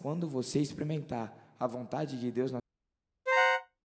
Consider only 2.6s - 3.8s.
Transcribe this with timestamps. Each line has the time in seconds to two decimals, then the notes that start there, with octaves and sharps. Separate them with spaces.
3.27 C5
3.32 A#5
3.37 F#5